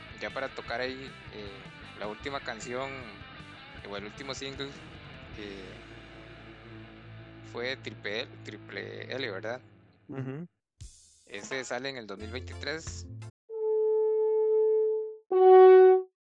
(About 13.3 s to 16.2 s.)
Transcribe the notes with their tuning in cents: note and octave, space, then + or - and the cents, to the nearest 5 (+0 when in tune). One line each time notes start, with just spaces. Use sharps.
A4 -20
F#4 +15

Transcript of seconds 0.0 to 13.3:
ya para tocar ahí eh, la última canción o el último single que fue Triple L, Triple L, ¿verdad? Ese sale en el 2023,